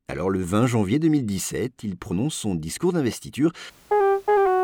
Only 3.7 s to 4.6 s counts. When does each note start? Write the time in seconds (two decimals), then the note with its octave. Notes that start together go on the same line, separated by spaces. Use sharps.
3.91 G#4
4.00 G4
4.28 G#4
4.37 G4
4.46 F#4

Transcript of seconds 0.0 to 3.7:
Alors le 20 janvier 2017, il prononce son discours d'investiture